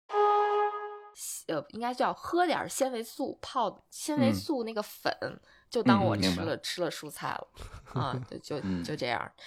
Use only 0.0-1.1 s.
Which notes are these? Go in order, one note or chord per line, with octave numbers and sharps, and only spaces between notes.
G#4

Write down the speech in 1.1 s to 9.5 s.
呃，应该叫喝点纤维素泡纤维嗯素那个粉，就当我吃了吃了蔬菜了啊，就就嗯就这样。